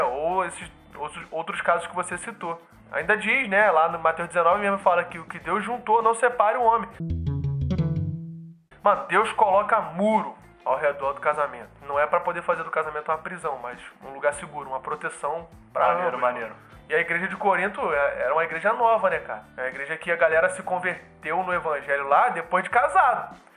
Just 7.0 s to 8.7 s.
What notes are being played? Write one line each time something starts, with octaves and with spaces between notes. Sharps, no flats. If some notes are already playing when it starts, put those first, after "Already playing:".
Already playing: E3
E2
C#3
C#3
E2
F#3
D3 E3
G2